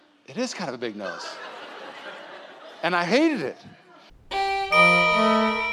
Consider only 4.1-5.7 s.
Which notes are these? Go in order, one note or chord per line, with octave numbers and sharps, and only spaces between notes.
G4
F3 A#4 D#5 B5 D7
A3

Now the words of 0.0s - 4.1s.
It is kind of a big nose. And I hated it.